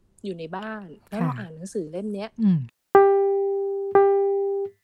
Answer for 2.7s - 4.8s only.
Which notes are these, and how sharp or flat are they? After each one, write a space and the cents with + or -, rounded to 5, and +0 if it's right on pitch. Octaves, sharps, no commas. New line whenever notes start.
G4 +15
G4 +20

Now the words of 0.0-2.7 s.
อยู่ในบ้าน แล้วเราอ่านหนังสือเล่มเนี้ย